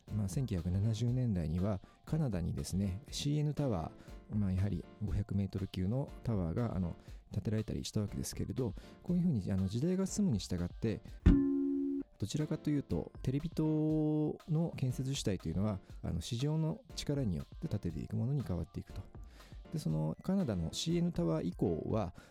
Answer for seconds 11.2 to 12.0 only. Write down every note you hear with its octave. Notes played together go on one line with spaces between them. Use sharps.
C#4 F4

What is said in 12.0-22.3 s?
どちらかというとテレビ塔の建設主体というのはあの市場の力によって建てていくものに変わっていくと。でそのカナダの CN タワー以降は、